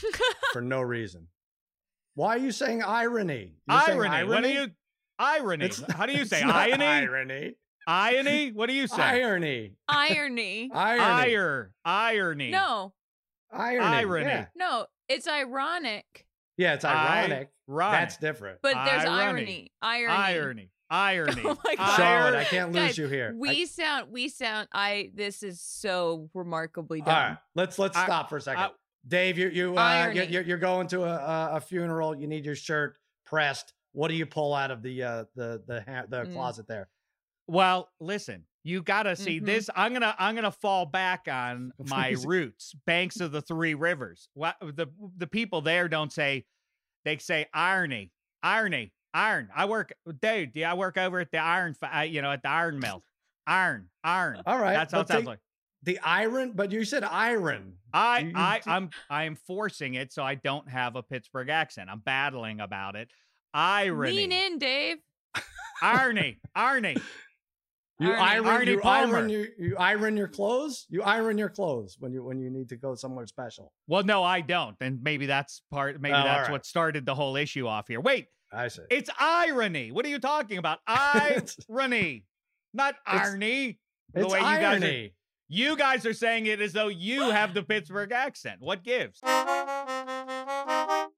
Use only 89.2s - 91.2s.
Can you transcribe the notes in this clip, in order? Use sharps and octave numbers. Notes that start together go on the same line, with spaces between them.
C4 D#4
C#4 F4
C#4
C4
C4
C4
C#4
C4 D#4
D#4 G4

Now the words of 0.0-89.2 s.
for no reason. Why are you saying irony? You're saying Irony. What do you, irony? It's How do you say irony? Irony. Irony? What do you say? Irony. Irony. Irony. Ire. Irony. No, Irony. Irony. Yeah. no, it's ironic, Yeah, it's ironic. Right. That's different. but there's Irony. irony. Irony. irony. Irony. Oh my God. Charlotte, I can't lose Guys, you here. We I- sound. We sound. I. This is so remarkably all dumb. right, let's let's I- stop for a second. I- Dave, you you uh, you're, you're- you're going to a, a a funeral. You need your shirt pressed. What do you pull out of the uh, the the ha- the Mm. closet there? Well, listen, you got to see Mhm. this. I'm gonna I'm gonna fall back on my roots, banks of the three rivers. What the the people there don't say, they say irony, irony, iron. I work, dude. Yeah, I work over at the iron, uh, you know, at the iron mill. Iron, iron. All right, That's how it sounds take- like. The iron, but you said iron. I, You- you I, do- I'm, I am forcing it so I don't have a Pittsburgh accent. I'm battling about it. Irony, Lean in, Dave. irony, irony. You Irony. iron, Arnie you Palmer. iron your you iron your clothes. You iron your clothes when you when you need to go somewhere special. Well, no, I don't, and maybe that's part. Maybe Oh, that's right. what started the whole issue off here. Wait, I see. it's irony. What are you talking about? It's- Irony, not It's- irony. The It's way you guys are, irony. You guys are saying it as though you have the Pittsburgh accent. What gives?